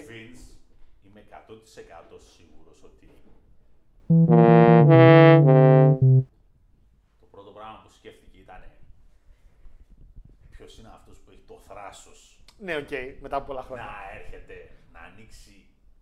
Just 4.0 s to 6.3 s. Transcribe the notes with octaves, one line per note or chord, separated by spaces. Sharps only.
E3
A#2 E3
E3
E3
D3
E3
C3
D3
C3
C3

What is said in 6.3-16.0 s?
το πρώτο πράγμα που σκέφτηκε ήταν ποιος είναι αυτός που έχει το θράσος Ναι, οκ, μετά από πολλά χρόνια. να έρχεται να ανοίξει